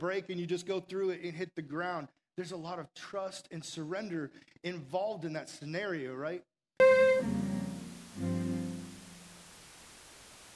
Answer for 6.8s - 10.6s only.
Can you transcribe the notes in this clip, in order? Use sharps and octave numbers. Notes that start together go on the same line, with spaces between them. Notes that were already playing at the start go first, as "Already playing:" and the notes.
Already playing: C5
F2 C#3 G3 A#3
G2 F3 C4